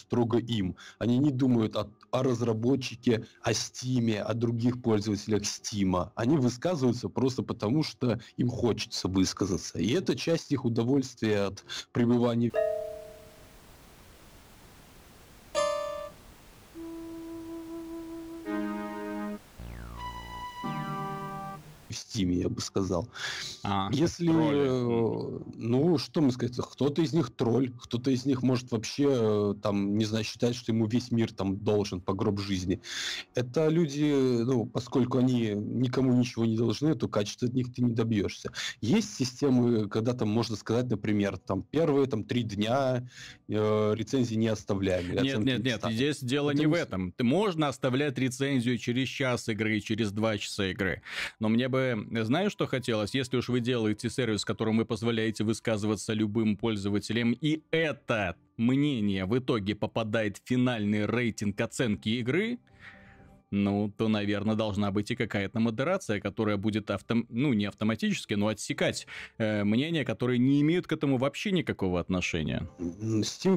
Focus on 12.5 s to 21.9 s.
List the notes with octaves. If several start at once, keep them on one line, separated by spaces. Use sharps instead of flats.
A4 D#5 E5
D#4 D5 C6
E4
G#3 D#4
A#1
B5
D3 D#3 G3 A#3 G4